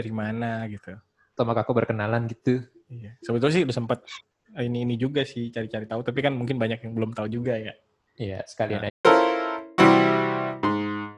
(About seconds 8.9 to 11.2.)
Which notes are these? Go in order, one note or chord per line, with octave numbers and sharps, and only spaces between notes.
C#4 E4 F4 A4 A#4 C5
C3 E3 G3 C4 E4 F#4
G#2 C6